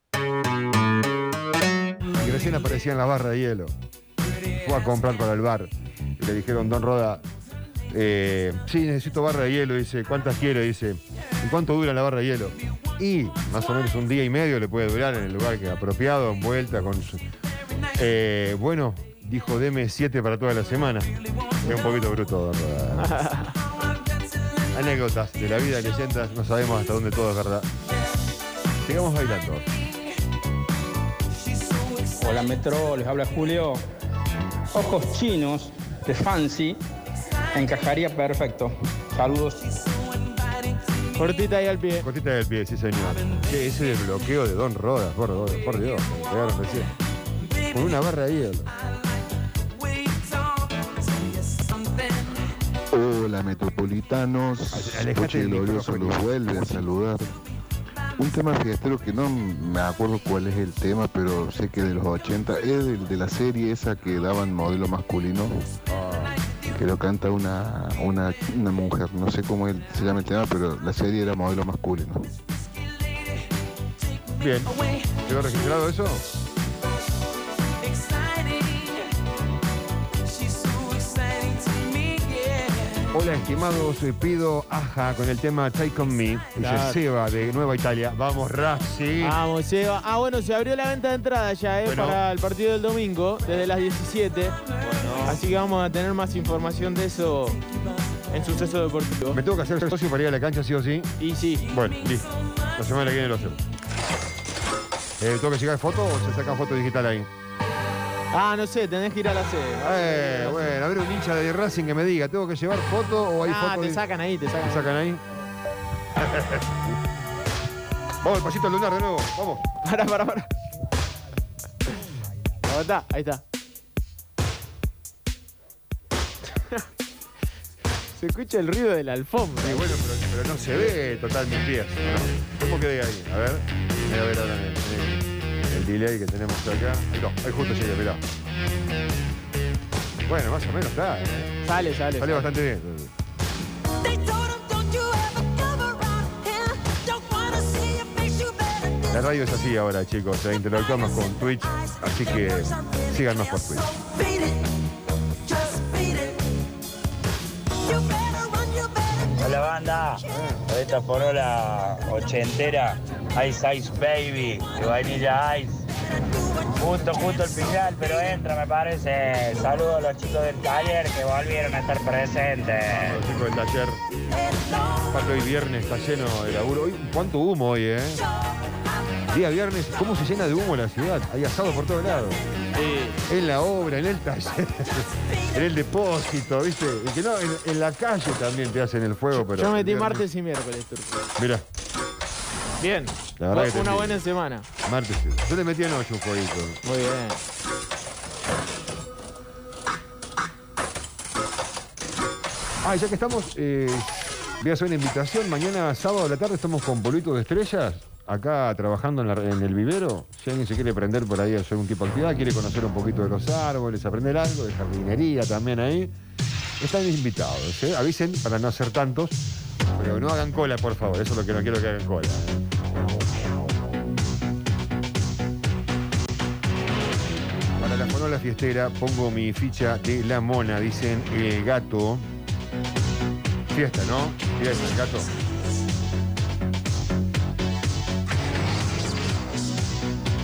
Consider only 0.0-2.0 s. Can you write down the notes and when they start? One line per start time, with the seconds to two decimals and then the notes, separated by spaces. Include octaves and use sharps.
0.14 C#3
0.44 B2
0.73 A2
1.03 C#3
1.32 D#3
1.53 E3
1.62 F#3